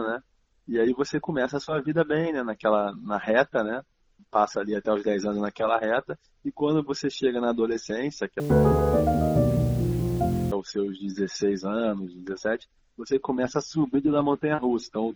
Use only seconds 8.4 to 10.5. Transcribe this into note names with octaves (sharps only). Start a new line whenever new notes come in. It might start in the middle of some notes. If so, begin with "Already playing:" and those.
Already playing: D3
D2 B4
G#4
D2
B4
D#2 D5
F5
D#2
D#5
B1 D5
B1
F3
F3
F1 F5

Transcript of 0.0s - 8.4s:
né? E aí você começa a sua vida bem, né? Naquela, na reta, né? Passa ali até os 10 anos naquela reta, e quando você chega na adolescência, que